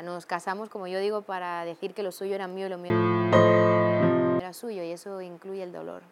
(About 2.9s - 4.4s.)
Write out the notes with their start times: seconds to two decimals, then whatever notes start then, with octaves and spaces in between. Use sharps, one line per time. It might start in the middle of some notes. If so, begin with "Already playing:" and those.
Already playing: A2 F3
3.32 A2 F3 C5 D#5
4.00 C3 F3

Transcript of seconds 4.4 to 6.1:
era suyo y eso incluye el dolor.